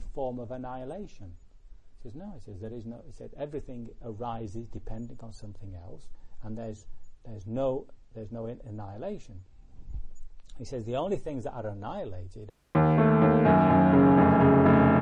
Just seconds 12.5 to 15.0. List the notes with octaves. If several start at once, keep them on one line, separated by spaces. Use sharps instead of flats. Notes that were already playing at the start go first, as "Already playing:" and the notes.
D#2
A3
D#2
F#2
F#2
C#3
F1
C#3
F1